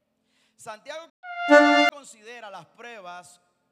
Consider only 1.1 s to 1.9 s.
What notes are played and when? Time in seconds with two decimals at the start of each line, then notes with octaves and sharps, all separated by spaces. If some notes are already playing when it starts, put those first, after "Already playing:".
1.25 F5
1.51 D4